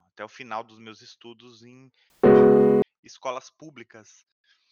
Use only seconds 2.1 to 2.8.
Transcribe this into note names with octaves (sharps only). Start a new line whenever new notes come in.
C#3 G#3 B3 F#4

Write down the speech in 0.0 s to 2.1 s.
Até o final dos meus estudos em